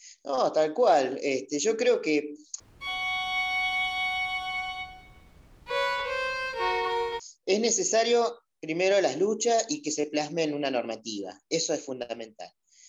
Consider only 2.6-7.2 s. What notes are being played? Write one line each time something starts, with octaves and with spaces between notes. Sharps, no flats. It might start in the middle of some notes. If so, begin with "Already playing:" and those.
F#5 C#6
B4 C#5
C5
F#4 A#4
A#4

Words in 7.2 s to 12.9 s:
es necesario primero las luchas y que se plasme en una normativa. Eso es fundamental.